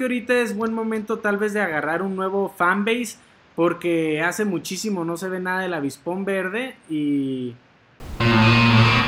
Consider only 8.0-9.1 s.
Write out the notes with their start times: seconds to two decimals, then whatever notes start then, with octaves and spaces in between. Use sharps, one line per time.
8.20 A#2
8.31 A2
8.42 A#2
8.70 A2
8.77 A#2
8.85 B2